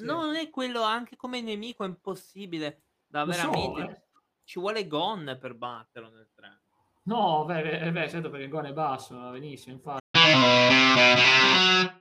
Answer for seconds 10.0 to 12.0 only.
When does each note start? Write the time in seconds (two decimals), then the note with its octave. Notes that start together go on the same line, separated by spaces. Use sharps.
10.15 E3
10.23 D#3
10.33 C3
10.41 B2
10.70 C3
10.96 B2
11.16 B2
11.24 C3
11.43 G3
11.51 F#3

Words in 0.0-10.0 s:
No, non è quello, anche come nemico è impossibile. Da Lo so, veramente eh. ci vuole Gon per batterlo nel 3. No, beh, eh, beh, certo perché Gon è basso, va benissimo, infatti.